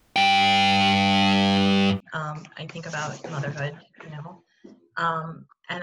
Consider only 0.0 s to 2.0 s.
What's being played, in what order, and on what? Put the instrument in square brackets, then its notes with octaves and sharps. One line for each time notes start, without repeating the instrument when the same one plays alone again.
[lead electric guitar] G2 G5